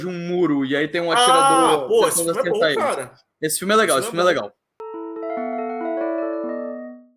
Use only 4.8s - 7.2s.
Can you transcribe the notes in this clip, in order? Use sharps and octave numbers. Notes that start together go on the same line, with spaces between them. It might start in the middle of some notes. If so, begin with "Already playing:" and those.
Already playing: A4 A#5
E4
A4
E5
F5
B3 F#5
F5
A4
F#5
E4 E5
C#5
E4 D5
A4 D5
D5
B3
D#5